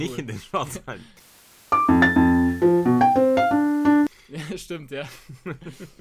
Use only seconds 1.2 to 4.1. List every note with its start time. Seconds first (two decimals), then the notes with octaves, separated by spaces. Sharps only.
1.72 D6
1.88 F2
2.02 A6
2.16 F2
2.62 F3
2.85 B2
3.01 G5
3.16 C4
3.37 F5
3.51 D4
3.85 D4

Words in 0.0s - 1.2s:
nicht in den Schwarzwald.